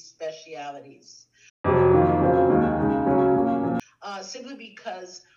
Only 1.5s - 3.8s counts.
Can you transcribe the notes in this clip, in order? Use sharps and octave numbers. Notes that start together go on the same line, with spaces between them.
F2 C3 F#3
F2 D#3 A#3 F4
C#3 F#3 C4 F4
D#2 D#3 G#3 D#4
C#3 G#3 D#4
C#2 C#3 F#3 C#4
A#2 F#3 A#3 C#4
A#2 F3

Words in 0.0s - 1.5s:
specialities.